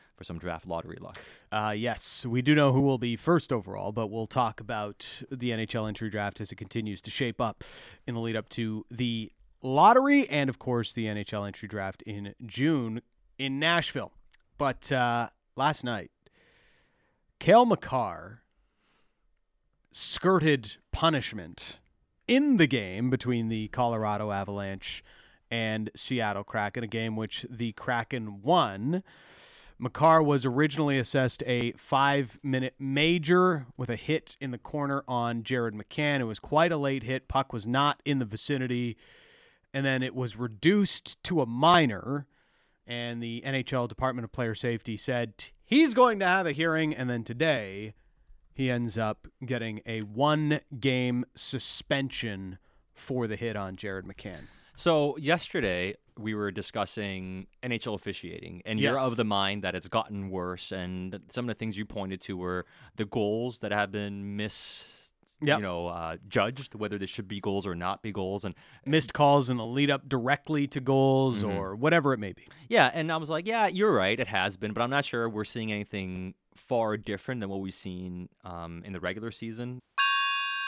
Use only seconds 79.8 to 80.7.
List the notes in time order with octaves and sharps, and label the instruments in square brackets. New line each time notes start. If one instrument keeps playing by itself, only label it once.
[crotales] C#6 G6 G#6 F7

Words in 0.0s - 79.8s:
for some draft lottery luck. Uh, yes, we do know who will be first overall, but we'll talk about the NHL entry draft as it continues to shape up in the lead up to the lottery and, of course, the NHL entry draft in June in Nashville. But uh, last night, Cale Makar skirted punishment in the game between the Colorado Avalanche and Seattle Kraken, a game which the Kraken won. Makar was originally assessed a five minute major with a hit in the corner on Jared McCann. It was quite a late hit. Puck was not in the vicinity. And then it was reduced to a minor. And the NHL Department of Player Safety said he's going to have a hearing. And then today, he ends up getting a one game suspension for the hit on Jared McCann. So yesterday we were discussing NHL officiating, and you're of the mind that it's gotten worse. And some of the things you pointed to were the goals that have been mis, Yep. you know, uh, judged whether they should be goals or not be goals. And Missed calls in the lead up directly to goals or whatever it may be. yeah, and I was like, yeah, you're right, it has been, but I'm not sure we're seeing anything far different than what we've seen um, in the regular season.